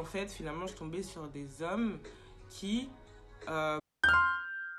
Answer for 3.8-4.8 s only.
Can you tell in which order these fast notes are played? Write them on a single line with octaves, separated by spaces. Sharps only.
G6 F6 C6